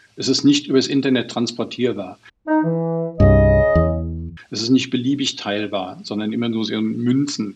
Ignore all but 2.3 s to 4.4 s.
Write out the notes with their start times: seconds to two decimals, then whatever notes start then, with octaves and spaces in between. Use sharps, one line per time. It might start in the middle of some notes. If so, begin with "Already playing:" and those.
2.48 D#4
2.64 E3
3.20 C2 G2 C#3 D#5
3.75 E2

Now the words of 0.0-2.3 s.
Es ist nicht übers Internet transportierbar.